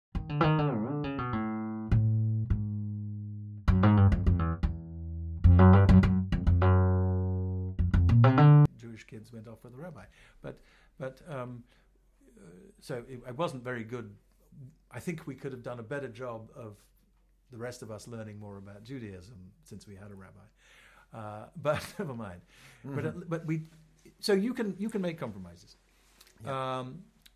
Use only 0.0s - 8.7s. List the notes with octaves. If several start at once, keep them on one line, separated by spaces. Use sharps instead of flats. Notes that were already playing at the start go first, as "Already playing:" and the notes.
D#3
D3
E3
D#3
D3
G#2
D3
C#3
B2
A2
A2
G#2
F#2
G#2
G2
F2
F2
E2
E2
F2
F#2
G2
F#2
F#2
F2
F2
F#2
F2
F2
A#2
C3
D3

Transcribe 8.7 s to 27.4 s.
Jewish kids went off with the rabbi, but but. Um, uh, so it, it wasn't very good. I think we could have done a better job of the rest of us learning more about Judaism since we had a rabbi. Uh, but never mind. But uh, but we so you can you can make compromises. Um,